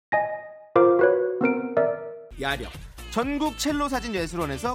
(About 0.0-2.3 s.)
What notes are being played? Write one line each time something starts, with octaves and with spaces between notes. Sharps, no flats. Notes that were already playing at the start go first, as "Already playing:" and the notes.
D#5 G#5 A#6
F4 A#4 C5 F5 D6
F#4 B4 C#5
B3 C4 A#4 D7
A#4 D5 E5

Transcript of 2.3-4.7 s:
야력, 전국 첼로 사진 예술원에서